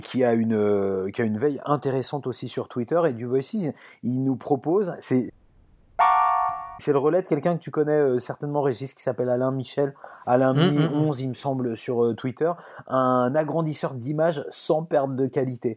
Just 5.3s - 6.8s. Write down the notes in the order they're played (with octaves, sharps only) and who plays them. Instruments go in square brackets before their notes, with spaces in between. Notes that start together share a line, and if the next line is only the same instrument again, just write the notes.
[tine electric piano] F5 F#5 A5 A#5 C#6 D6